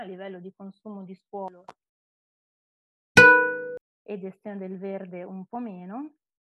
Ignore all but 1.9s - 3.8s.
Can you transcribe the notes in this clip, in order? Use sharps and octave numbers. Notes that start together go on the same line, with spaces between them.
B4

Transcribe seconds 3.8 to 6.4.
e gestione del verde un po' meno.